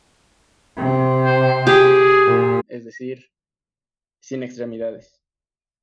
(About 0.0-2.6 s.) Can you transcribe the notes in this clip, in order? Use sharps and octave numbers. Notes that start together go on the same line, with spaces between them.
C3
C5
G4 G#4
A#2